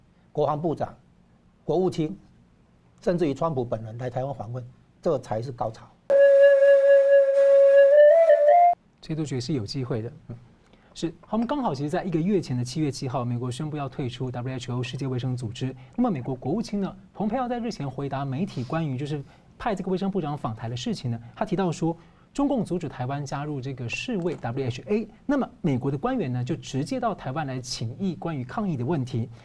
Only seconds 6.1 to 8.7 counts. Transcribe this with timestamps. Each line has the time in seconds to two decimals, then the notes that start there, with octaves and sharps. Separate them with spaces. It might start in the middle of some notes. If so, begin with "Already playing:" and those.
Already playing: C#5
7.34 C#5
7.91 D5
8.09 E5
8.28 D5
8.47 F5